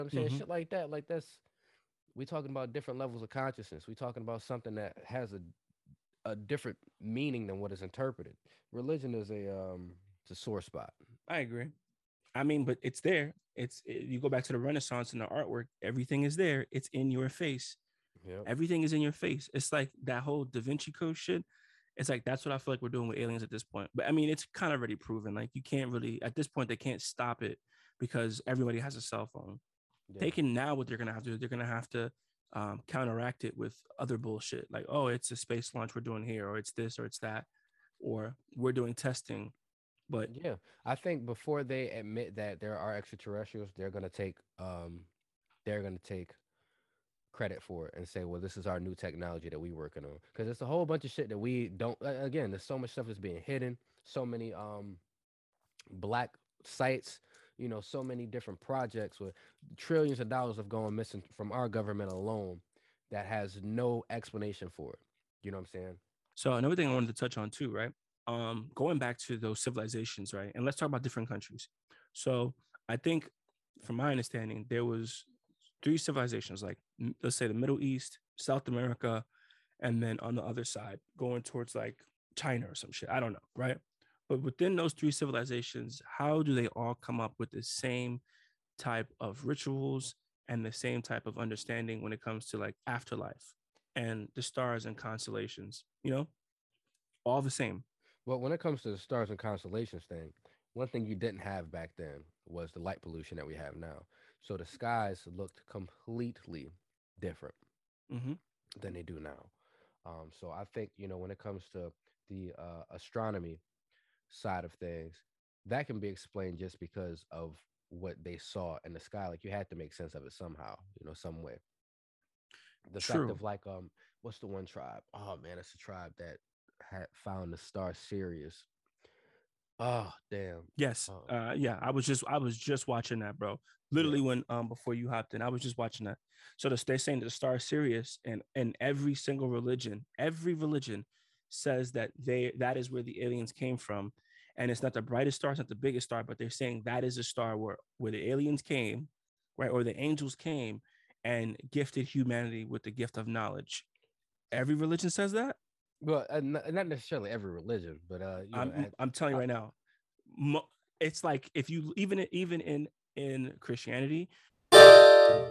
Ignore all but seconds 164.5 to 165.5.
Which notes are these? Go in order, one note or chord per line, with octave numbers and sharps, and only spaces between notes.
F4 G4 A4 D5 D#5 G5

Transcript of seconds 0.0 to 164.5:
what I'm saying? Mhm. Shit like that. Like that's we talking about different levels of consciousness. We talking about something that has a a different meaning than what is interpreted. Religion is a um it's a sore spot. I agree. I mean, but it's there. It's it- you go back to the Renaissance and the artwork. Everything is there. It's in your face. Yeah. Everything is in your face. It's like that whole Da Vinci Code shit. It's like that's what I feel like we're doing with aliens at this point. But I mean, it's kind of already proven. Like you can't really at this point they can't stop it because everybody has a cell phone. They can now what they're gonna have to do. They're gonna have to um, counteract it with other bullshit like, oh, it's a space launch we're doing here, or it's this, or it's that, or we're doing testing. But Yeah, I think before they admit that there are extraterrestrials, they're gonna take um, they're gonna take credit for it and say, well, this is our new technology that we working on. Because it's a whole bunch of shit that we don't. Again, there's so much stuff that's being hidden. So many um, black sites. You know, so many different projects with trillions of dollars have gone missing from our government alone that has no explanation for it. You know what I'm saying? So another thing I wanted to touch on too, right? Um, going back to those civilizations, right? And let's talk about different countries. So I think, from my understanding, there was three civilizations, like let's say the Middle East, South America, and then on the other side, going towards like China or some shit. I don't know, right? But within those three civilizations, how do they all come up with the same type of rituals and the same type of understanding when it comes to like afterlife and the stars and constellations? You know, all the same. Well, when it comes to the stars and constellations thing, one thing you didn't have back then was the light pollution that we have now. So the skies looked completely different hmm than they do now. Um, so I think you know when it comes to the uh, astronomy side of things, that can be explained just because of what they saw in the sky. Like you had to make sense of it somehow, you know, some way. The True. fact of like um, what's the one tribe? Oh man, it's a tribe that had found the star Sirius. Oh damn! Yes. Oh. Uh, yeah. I was just I was just watching that, bro. Literally when um before you hopped in, I was just watching that. So the, they're saying that the star Sirius and and every single religion, every religion says that they that is where the aliens came from, and it's not the brightest star, it's not the biggest star, but they're saying that is a star where where the aliens came, right, or the angels came and gifted humanity with the gift of knowledge. Every religion says that. Well, uh, not necessarily every religion, but uh, you know, I'm, at- I'm telling you right now, it's like if you even even in in Christianity,